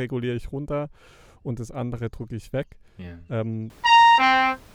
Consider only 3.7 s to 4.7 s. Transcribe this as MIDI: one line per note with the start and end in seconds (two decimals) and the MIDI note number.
3.85 4.15 82
4.18 4.52 60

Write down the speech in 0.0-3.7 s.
reguliere ich runter und das andere drücke ich weg. Ja. Ähm,